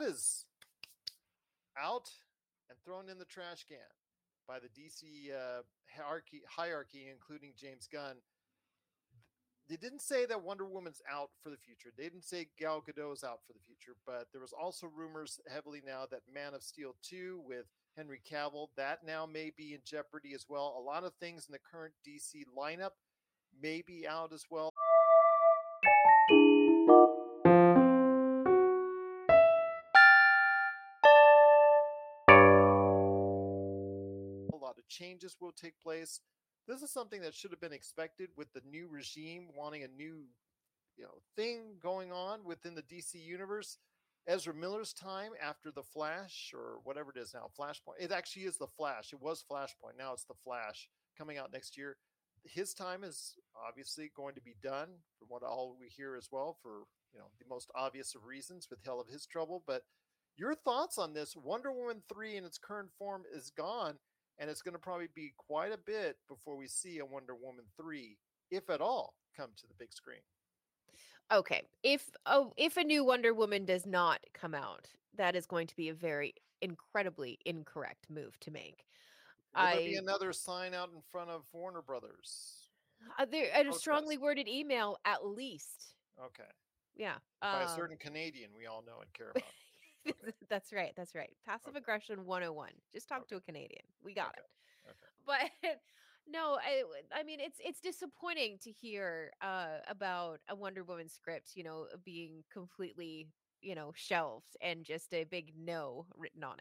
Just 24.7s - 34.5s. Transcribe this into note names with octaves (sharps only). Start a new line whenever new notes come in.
E5 D6
D5 G#5 A6 C#7 E7
A5 A#6
D4 E4 G#4 D#7 F#7
E4
D#4 F4 A#4 D#5 F#5 D6
F3
C4
F#4
E5
G5 F6 A6
D5 A5
G2 C#5 D5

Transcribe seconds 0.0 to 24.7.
is out and thrown in the trash can by the DC uh, hierarchy, hierarchy, including James Gunn. They didn't say that Wonder Woman's out for the future. They didn't say Gal Gadot's out for the future, but there was also rumors heavily now that Man of Steel 2 with Henry Cavill, that now may be in jeopardy as well. A lot of things in the current DC lineup may be out as well.